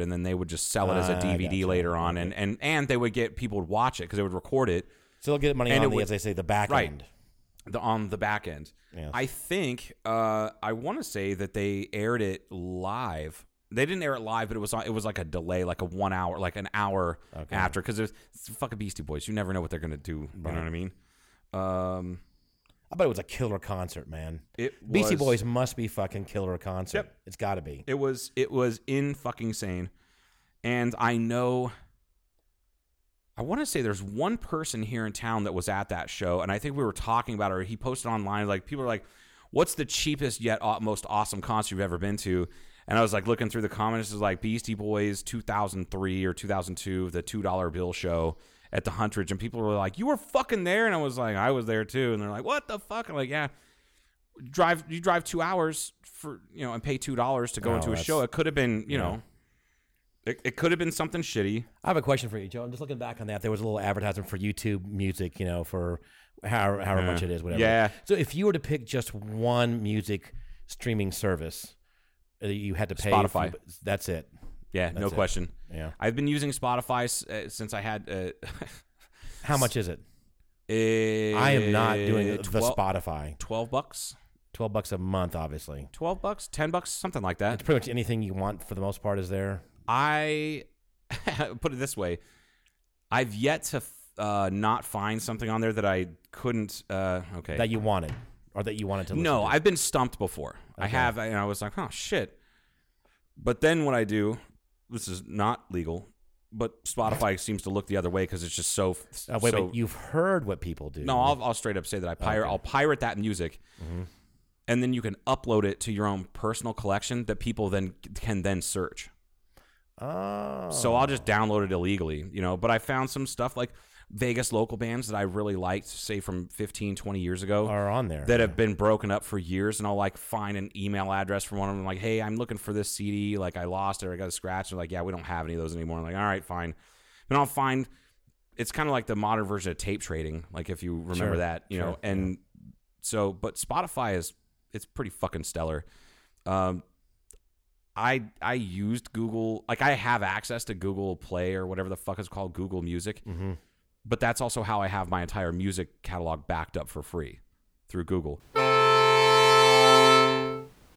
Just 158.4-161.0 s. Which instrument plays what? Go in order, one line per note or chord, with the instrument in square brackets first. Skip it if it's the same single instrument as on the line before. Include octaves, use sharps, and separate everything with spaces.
[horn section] C3 A4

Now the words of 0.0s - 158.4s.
and then they would just sell it as a Ah, DVD gotcha. later on, and, and and they would get people would watch it because they would record it. So they'll get money And on the, would- as they say, the back Right. end. The, on the back end. Yes. I think uh, I want to say that they aired it live. They didn't air it live, but it was on, it was like a delay, like a one hour, like an hour after, because it's fucking Beastie Boys. You never know what they're gonna do. You know what I mean? Um, I bet it was a killer concert, man. It Beastie Boys must be fucking killer concert. Yep. It's got to be. it was it was in fucking sane, and I know. I want to say there's one person here in town that was at that show, and I think we were talking about it. Or he posted online, like people are like, "What's the cheapest yet most awesome concert you've ever been to?" And I was like looking through the comments, it was like Beastie Boys 2003 or 2002, the two dollar bill show at the Huntridge, and people were like, "You were fucking there," and I was like, "I was there too," and they're like, "What the fuck?" I'm like, "Yeah." Drive you drive two hours for you know and pay two dollars to go Oh, into a oh, show. It could have been you know, it, it could have been something shitty. I have a question for you, Joe. I'm just looking back on that. There was a little advertisement for YouTube music, you know, for however, however much it is, whatever. Yeah. So if you were to pick just one music streaming service, uh, you had to pay. Spotify. For, that's it. Yeah, no it. question. Yeah. I've been using Spotify s- uh, since I had. Uh, How much is it? I am not doing the Spotify. Twelve bucks, Twelve bucks a month, obviously. twelve bucks, ten bucks, something like that. Pretty much anything you want for the most part is there. I put it this way: I've yet to uh, not find something on there that I couldn't. Uh, okay, that you wanted or that you wanted to. Listen No, to. I've been stumped before. I have, and I was like, oh shit. But then what I do, this is not legal, but Spotify seems to look the other way because it's just so. Oh, wait, so, wait. You've heard what people do. No, I'll, I'll straight up say that I pirate. I'll pirate that music, and then you can upload it to your own personal collection that people then can then search. Oh. So I'll just download it illegally, you know. But I found some stuff like Vegas local bands that I really liked, say from 15, 20 years ago, Are on there. that have been broken up for years. And I'll like find an email address from one of them, like, hey, I'm looking for this CD. Like I lost it or I got a scratch. They're like, yeah, we don't have any of those anymore. I'm like, all right, fine. And I'll find it's kind of like the modern version of tape trading, like if you remember Sure, that, you know. sure, And so, but Spotify is it's pretty fucking stellar. Um, I I used Google like I have access to Google Play or whatever the fuck is called Google Music, Mm-hmm. but that's also how I have my entire music catalog backed up for free through Google.